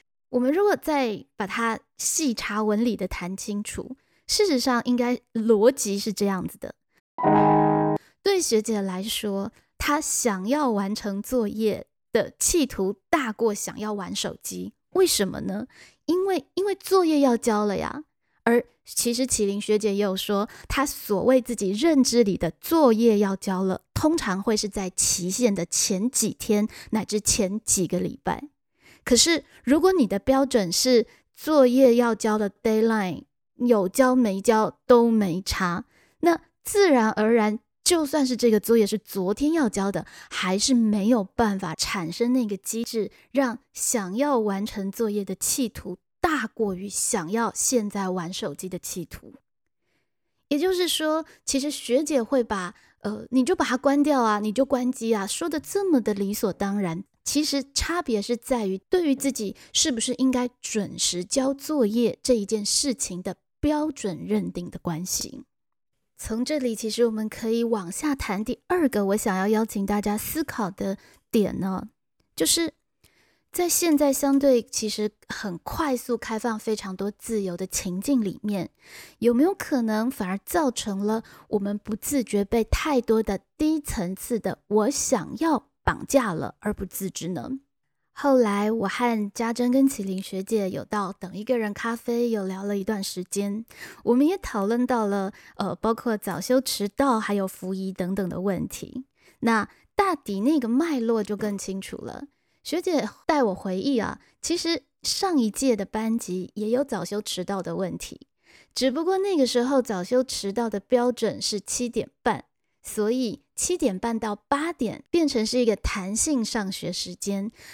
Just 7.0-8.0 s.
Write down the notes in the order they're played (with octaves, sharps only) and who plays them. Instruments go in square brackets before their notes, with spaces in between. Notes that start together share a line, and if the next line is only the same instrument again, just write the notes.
[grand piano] B5
D#3 G#3 D#4 F#5 A#5
G#5 B5